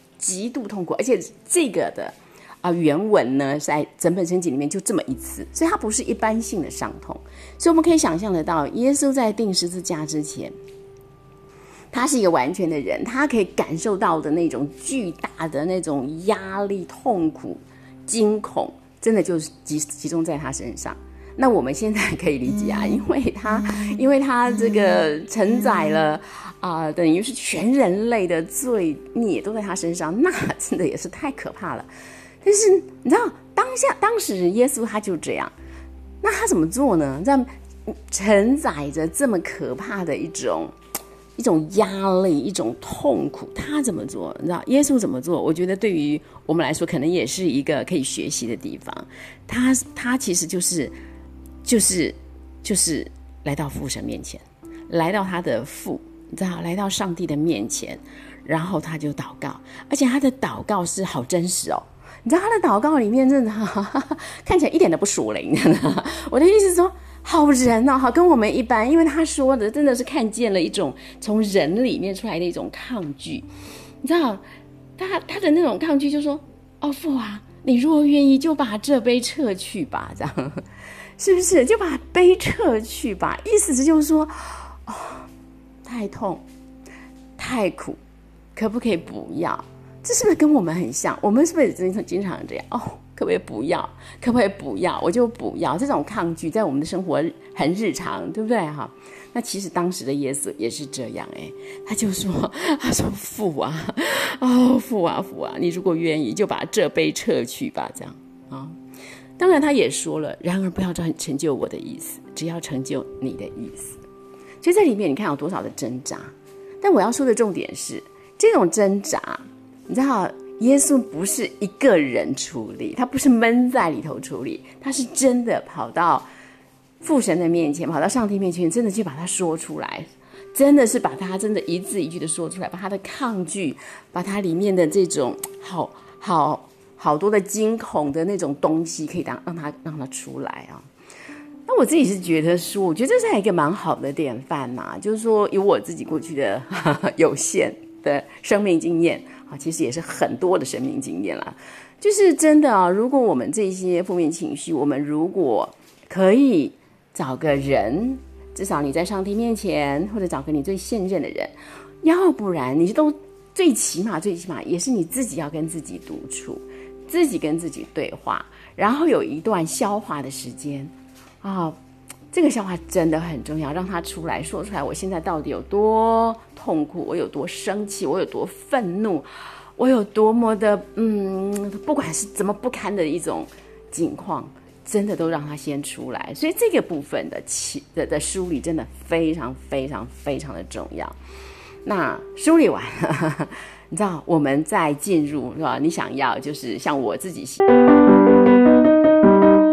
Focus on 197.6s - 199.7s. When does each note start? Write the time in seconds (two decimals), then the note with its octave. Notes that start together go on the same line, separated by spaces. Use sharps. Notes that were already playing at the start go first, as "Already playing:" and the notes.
Already playing: G4
197.68 B3
197.88 D4
198.07 G3
198.27 B3
198.46 B3
198.65 D#4
198.84 D#4
199.04 D#4
199.23 G3
199.42 D#4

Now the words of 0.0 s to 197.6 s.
极度痛苦，而且这个的啊原文呢，在整本圣经里面就这么一次，所以它不是一般性的伤痛，所以我们可以想象得到，耶稣在钉十字架之前，他是一个完全的人，他可以感受到的那种巨大的那种压力、痛苦、惊恐，真的就是集集中在他身上。那我们现在可以理解啊， 因为他，因为他这个承载了啊，等于是全人类的罪孽都在他身上，那真的也是太可怕了。但是你知道，当下当时耶稣他就这样，那他怎么做呢？在承载着这么可怕的一种一种压力、一种痛苦，他怎么做？你知道耶稣怎么做？我觉得对于我们来说，可能也是一个可以学习的地方。他他其实就是。就是就是来到父神面前，来到他的父，你知道，来到上帝的面前，然后他就祷告，而且他的祷告是好真实哦。你知道他的祷告里面真的哈看起来一点都不属灵。我的意思是说，好人哦，好，跟我们一般，因为他说的真的是看见了一种从人里面出来的一种抗拒。你知道，他他的那种抗拒，就说：“哦，父啊，你若愿意，就把这杯撤去吧。”这样。是不是就把杯撤去吧？意思是就是说，哦，太痛、太苦，可不可以不要？这是不是跟我们很像？我们是不是经常经常这样？哦，可不可以不要？可不可以不要？我就不要。这种抗拒在我们的生活很日常，对不对？哈，那其实当时的耶稣也是这样，哎，他就说：“他说父啊，哦父啊父啊，你如果愿意，就把这杯撤去吧。”这样啊。当然，他也说了：“然而不要成成就我的意思，只要成就你的意思。”就在里面，你看有多少的挣扎。但我要说的重点是，这种挣扎。你知道，耶稣不是一个人处理，他不是闷在里头处理，他是真的跑到父神的面前，跑到上帝面前，真的去把它说出来，真的是把他真的一字一句的说出来，把他的抗拒，把他里面的这种好好好多的惊恐的那种东西，可以让让他让他出来啊。那我自己是觉得说，我觉得这是一个蛮好的典范嘛，就是说，以我自己过去的有限的生命经验。啊，其实也是很多的生命经验啦，就是真的啊。如果我们这些负面情绪，我们如果可以找个人，至少你在上帝面前，或者找个你最信任的人，要不然你都最起码最起码也是你自己要跟自己独处，自己跟自己对话，然后有一段消化的时间啊。这个消化真的很重要，让他出来说出来。我现在到底有多痛苦？我有多生气？我有多愤怒？我有多么的嗯，不管是怎么不堪的一种境况，真的都让他先出来。所以这个部分的起的的梳理真的非常非常非常的重要。那梳理完了，你知道我们在进入是吧？你想要就是像我自己